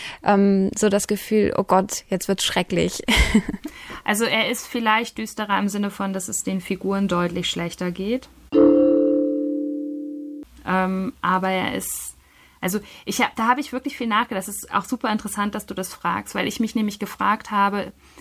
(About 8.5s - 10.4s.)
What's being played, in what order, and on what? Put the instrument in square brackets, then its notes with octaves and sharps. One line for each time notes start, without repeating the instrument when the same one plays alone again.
[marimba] D4 E4 A4 C5